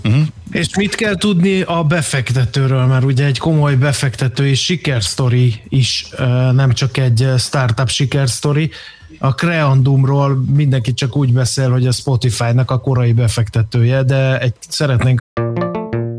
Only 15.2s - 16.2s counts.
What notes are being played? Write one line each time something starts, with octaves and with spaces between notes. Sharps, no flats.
A#2 D5
F3 D5
A3
A#2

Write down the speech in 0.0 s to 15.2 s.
Uh-huh. És mit kell tudni a befektetőről, mert ugye egy komoly befektetői sikersztori is, nem csak egy startup sikersztori. A Creandumról mindenki csak úgy beszél, hogy a Spotify-nak a korai befektetője, de egy, szeretnénk